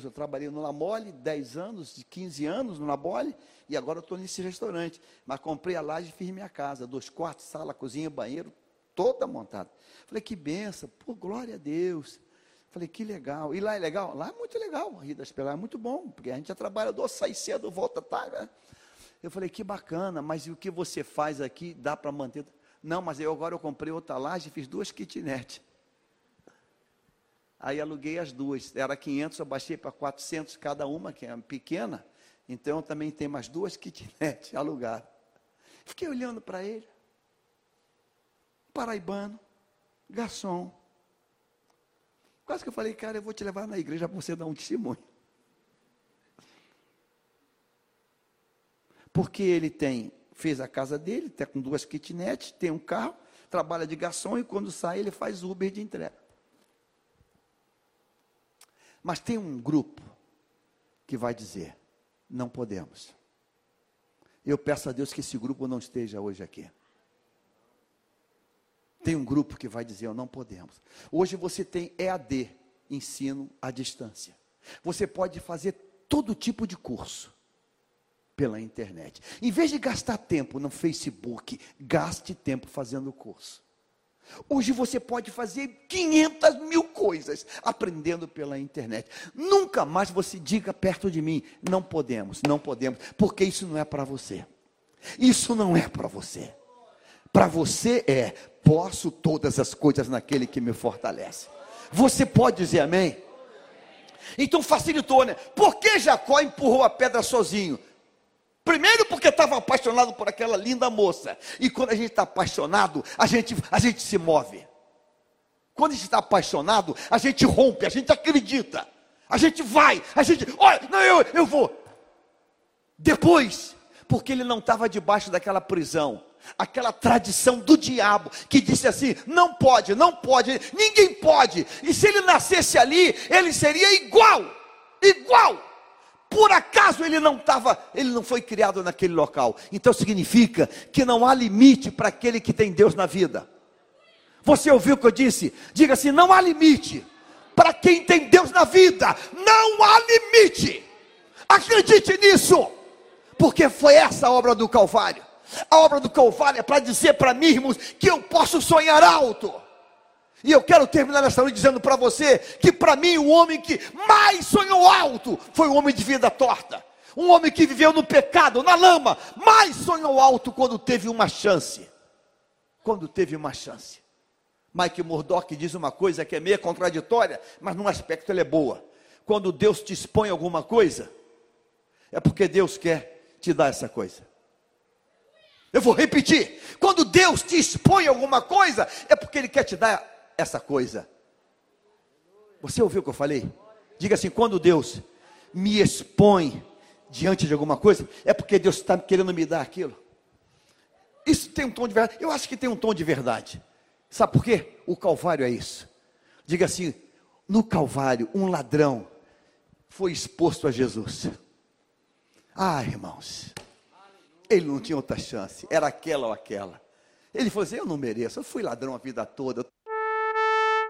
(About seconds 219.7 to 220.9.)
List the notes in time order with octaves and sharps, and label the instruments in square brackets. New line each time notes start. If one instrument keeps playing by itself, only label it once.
[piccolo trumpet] A4
A4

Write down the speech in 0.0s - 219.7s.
Eu trabalhei no Lamole 10 anos, 15 anos no Lamole, e agora estou nesse restaurante. Mas comprei a laje e fiz minha casa. Dois quartos, sala, cozinha, banheiro, toda montada. Falei, que benção, pô, glória a Deus. Falei, que legal. E lá é legal? Lá é muito legal. Rio das Pelas é muito bom, porque a gente é trabalhador, sai cedo, volta tarde. Né? Eu falei, que bacana, mas o que você faz aqui dá para manter? Não, mas eu agora eu comprei outra laje e fiz duas kitnet. Aí aluguei as duas. Era 500, eu baixei para 400 cada uma, que é pequena. Então também tem mais duas kitnet alugadas. Fiquei olhando para ele. Paraibano, garçom. Quase que eu falei, cara, eu vou te levar na igreja para você dar um testemunho. Porque ele tem, fez a casa dele, está com duas kitnets, tem um carro, trabalha de garçom e quando sai ele faz Uber de entrega. Mas tem um grupo que vai dizer: não podemos. Eu peço a Deus que esse grupo não esteja hoje aqui. Tem um grupo que vai dizer: não podemos. Hoje você tem EAD, ensino à distância. Você pode fazer todo tipo de curso pela internet. Em vez de gastar tempo no Facebook, gaste tempo fazendo curso. Hoje você pode fazer 500 mil coisas aprendendo pela internet. Nunca mais você diga perto de mim: não podemos, não podemos, porque isso não é para você. Isso não é para você. Para você é: posso todas as coisas naquele que me fortalece. Você pode dizer amém? Então facilitou, né? Por que Jacó empurrou a pedra sozinho? Primeiro porque estava apaixonado por aquela linda moça. E quando a gente está apaixonado, a gente, a gente se move. Quando a gente está apaixonado, a gente rompe, a gente acredita. A gente vai, a gente, olha, não, eu, eu vou. Depois, porque ele não estava debaixo daquela prisão, aquela tradição do diabo, que disse assim: não pode, não pode, ninguém pode. E se ele nascesse ali, ele seria igual, igual por acaso ele não estava, ele não foi criado naquele local. Então significa que não há limite para aquele que tem Deus na vida. Você ouviu o que eu disse? Diga assim: não há limite para quem tem Deus na vida. Não há limite. Acredite nisso, porque foi essa a obra do Calvário. A obra do Calvário é para dizer para mim, irmãos, que eu posso sonhar alto. E eu quero terminar esta noite dizendo para você que para mim o homem que mais sonhou alto foi o homem de vida torta. Um homem que viveu no pecado, na lama, mais sonhou alto quando teve uma chance. Quando teve uma chance. Mike Murdock diz uma coisa que é meio contraditória, mas num aspecto ela é boa. Quando Deus te expõe alguma coisa, é porque Deus quer te dar essa coisa. Eu vou repetir: quando Deus te expõe alguma coisa, é porque Ele quer te dar essa coisa. Você ouviu o que eu falei? Diga assim: quando Deus me expõe diante de alguma coisa, é porque Deus está querendo me dar aquilo. Isso tem um tom de verdade. Eu acho que tem um tom de verdade. Sabe por quê? O Calvário é isso. Diga assim: no Calvário, um ladrão foi exposto a Jesus. Ah, irmãos, ele não tinha outra chance, era aquela ou aquela. Ele falou assim: Eu não mereço, eu fui ladrão a vida toda,